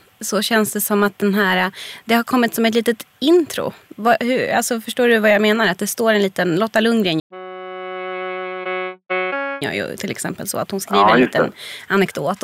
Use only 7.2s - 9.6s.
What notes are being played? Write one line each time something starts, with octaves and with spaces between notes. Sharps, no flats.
F#3
F#3
F#3
C#4